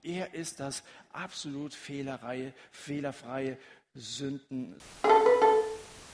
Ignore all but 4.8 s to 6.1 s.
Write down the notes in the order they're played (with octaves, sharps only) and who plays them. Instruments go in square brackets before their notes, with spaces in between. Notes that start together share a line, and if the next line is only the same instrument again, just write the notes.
[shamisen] G#4
A4
B4
A4